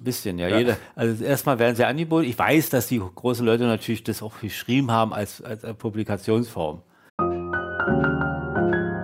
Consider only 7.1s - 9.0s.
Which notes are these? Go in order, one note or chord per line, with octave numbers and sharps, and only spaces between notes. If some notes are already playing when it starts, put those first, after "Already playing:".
F2 F3 D#6
F#6
F6
D#2 C#3 F#3 F#6
F6
F6
G#2 F3 F#6
G#6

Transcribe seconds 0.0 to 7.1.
Ein bisschen, ja. ja. Jeder, also erstmal werden sie angeboten. Ich weiß, dass die großen Leute natürlich das auch geschrieben haben als, als Publikationsform.